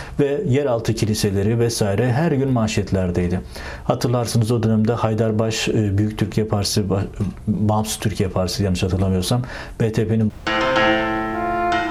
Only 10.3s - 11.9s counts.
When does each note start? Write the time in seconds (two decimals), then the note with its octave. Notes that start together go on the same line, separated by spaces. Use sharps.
10.47 A2 C5
10.61 C3
10.76 A2
11.33 F4
11.72 A2